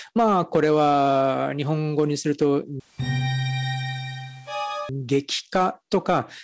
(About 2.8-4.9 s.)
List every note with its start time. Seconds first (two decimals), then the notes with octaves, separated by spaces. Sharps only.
2.99 C3 B3 G5 A#6 D7
4.47 D5 G#5 D#6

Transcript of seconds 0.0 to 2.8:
まあ、これは日本語にすると